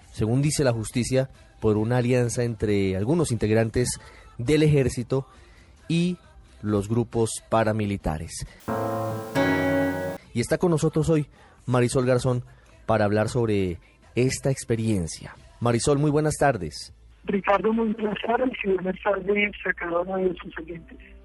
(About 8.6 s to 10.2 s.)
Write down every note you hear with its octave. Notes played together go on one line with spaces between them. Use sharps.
A2 A#3 C4
F#2 D#3 E3 C#4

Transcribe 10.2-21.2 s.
Y está con nosotros hoy Marisol Garzón para hablar sobre esta experiencia. Marisol, muy buenas tardes. Ricardo, muy buenas tardes y buenas tardes a cada uno de sus oyentes.